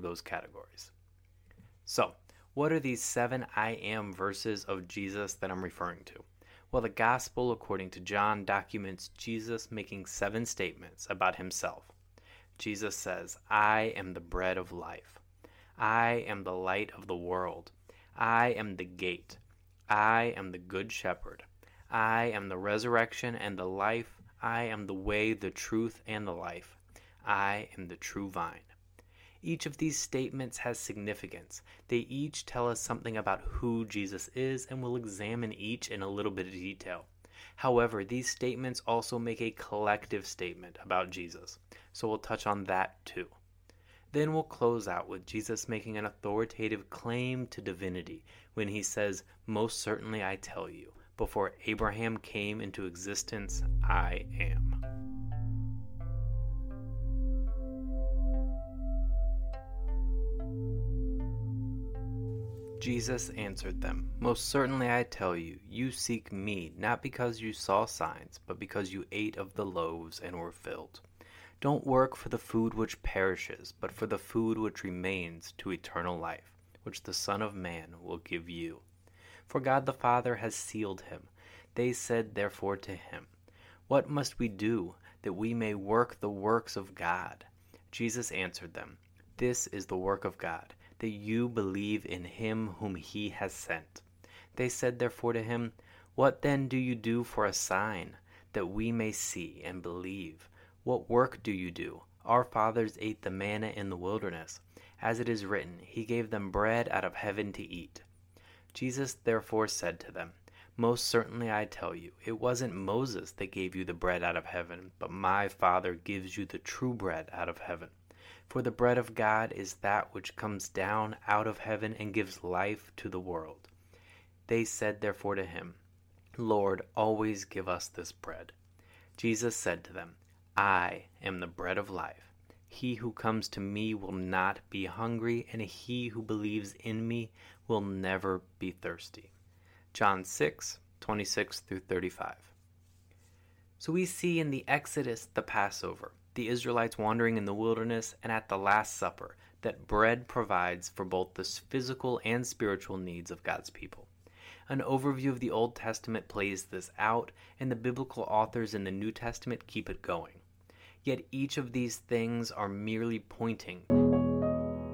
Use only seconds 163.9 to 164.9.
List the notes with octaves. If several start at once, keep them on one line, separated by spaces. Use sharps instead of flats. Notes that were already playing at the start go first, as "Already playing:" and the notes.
Already playing: E2 B2 G#3 C#5
C#5
D#5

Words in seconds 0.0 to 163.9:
those categories. So, what are these seven I am verses of Jesus that I'm referring to? Well, the Gospel, according to John, documents Jesus making seven statements about himself. Jesus says, I am the bread of life. I am the light of the world. I am the gate. I am the good shepherd. I am the resurrection and the life. I am the way, the truth, and the life. I am the true vine. Each of these statements has significance. They each tell us something about who Jesus is, and we'll examine each in a little bit of detail. However, these statements also make a collective statement about Jesus, so we'll touch on that too. Then we'll close out with Jesus making an authoritative claim to divinity when he says, Most certainly I tell you, before Abraham came into existence, I am. Jesus answered them, Most certainly I tell you, you seek me, not because you saw signs, but because you ate of the loaves and were filled. Don't work for the food which perishes, but for the food which remains to eternal life, which the Son of Man will give you. For God the Father has sealed him. They said therefore to him, What must we do that we may work the works of God? Jesus answered them, This is the work of God, that you believe in him whom he has sent. They said therefore to him, What then do you do for a sign, that we may see and believe? What work do you do? Our fathers ate the manna in the wilderness. As it is written, He gave them bread out of heaven to eat. Jesus therefore said to them, Most certainly I tell you, it wasn't Moses that gave you the bread out of heaven, but my Father gives you the true bread out of heaven. For the bread of God is that which comes down out of heaven and gives life to the world. They said therefore to him, Lord, always give us this bread. Jesus said to them, I am the bread of life. He who comes to me will not be hungry, and he who believes in me will never be thirsty. John 6, 26 through 35. So we see in the Exodus, the Passover, the Israelites wandering in the wilderness, and at the Last Supper, that bread provides for both the physical and spiritual needs of God's people. An overview of the Old Testament plays this out, and the biblical authors in the New Testament keep it going. Yet each of these things are merely pointing